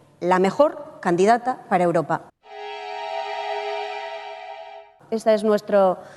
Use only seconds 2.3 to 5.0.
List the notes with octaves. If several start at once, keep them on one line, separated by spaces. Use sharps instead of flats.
G#4 E5 F#5 G5 A#5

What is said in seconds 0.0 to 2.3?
La mejor candidata para Europa.